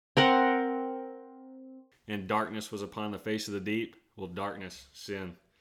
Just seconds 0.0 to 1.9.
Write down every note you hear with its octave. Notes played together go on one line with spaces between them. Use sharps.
C4 A#4 F#5